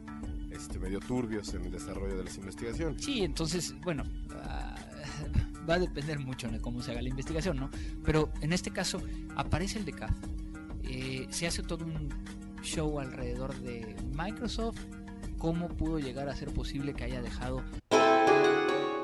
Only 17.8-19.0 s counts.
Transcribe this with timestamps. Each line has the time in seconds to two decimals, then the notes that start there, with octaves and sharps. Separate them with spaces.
17.91 C4 E4 A4 G#5
18.27 D4 F#4 G#4
18.44 F#5
18.68 C#5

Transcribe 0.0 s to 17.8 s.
este, medio turbios en el desarrollo de las investigaciones. Sí, entonces, bueno, ah, va a depender mucho de cómo se haga la investigación, ¿no? Pero en este caso aparece el DECAF, eh, se hace todo un show alrededor de Microsoft, cómo pudo llegar a ser posible que haya dejado